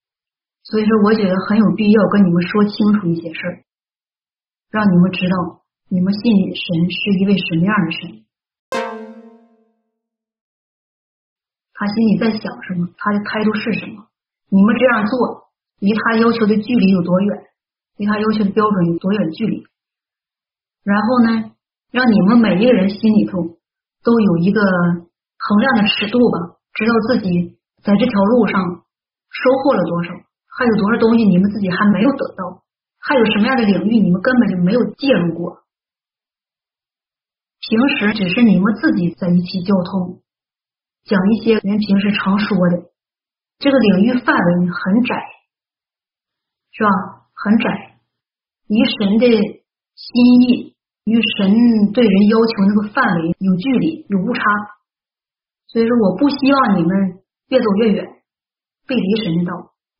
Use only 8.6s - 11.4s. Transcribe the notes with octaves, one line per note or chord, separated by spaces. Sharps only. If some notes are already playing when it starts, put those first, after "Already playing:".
A3 A#3 C5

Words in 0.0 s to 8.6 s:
所以说，我觉得很有必要跟你们说清楚一些事儿，让你们知道你们信神是一位什么样的神，